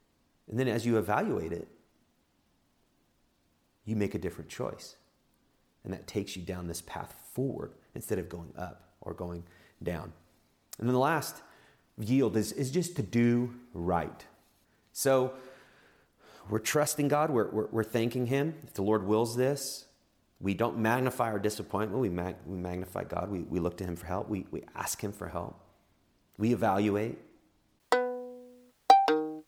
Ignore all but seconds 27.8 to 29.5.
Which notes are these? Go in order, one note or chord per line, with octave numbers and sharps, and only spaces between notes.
B3
G5
D#3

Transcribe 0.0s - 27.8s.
And then as you evaluate it, you make a different choice. And that takes you down this path forward instead of going up or going down. And then the last yield is, is just to do right. So we're trusting God, we're, we're, we're thanking Him. If the Lord wills this, we don't magnify our disappointment, we, mag, we magnify God, we, we look to Him for help, we, we ask Him for help, we evaluate.